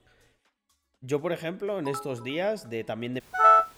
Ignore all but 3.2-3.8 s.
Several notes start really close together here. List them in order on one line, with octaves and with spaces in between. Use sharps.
F#5 A4 E5